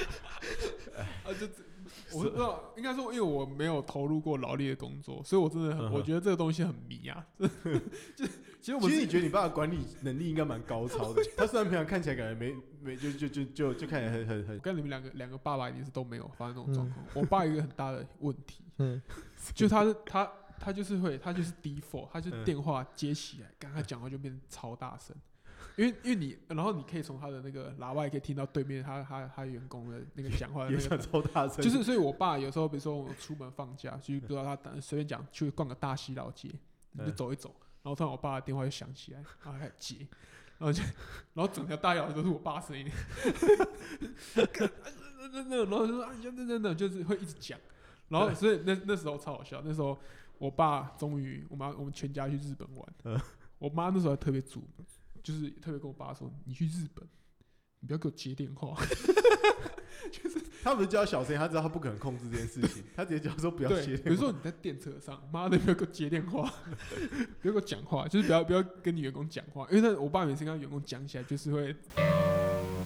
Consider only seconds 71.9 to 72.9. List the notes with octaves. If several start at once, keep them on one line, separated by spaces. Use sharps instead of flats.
F#2 D#3 F3 D5